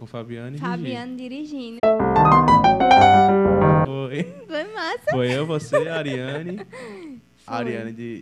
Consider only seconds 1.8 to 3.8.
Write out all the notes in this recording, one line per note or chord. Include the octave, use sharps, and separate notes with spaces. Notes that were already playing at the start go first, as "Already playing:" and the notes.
A3 E5
C2
D#3 A5
D#6
B3 C6
A1 B5
F#3 G5
C4 F#5
G5
G2 F#5
G3
G3
F#1
D#3